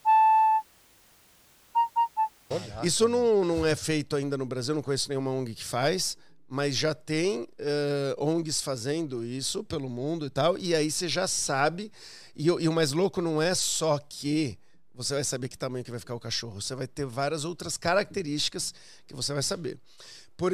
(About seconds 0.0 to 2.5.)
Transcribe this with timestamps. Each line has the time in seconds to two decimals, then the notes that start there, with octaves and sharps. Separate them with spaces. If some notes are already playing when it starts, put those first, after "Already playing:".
0.06 A5
1.75 A#5
1.96 A#5
2.17 A5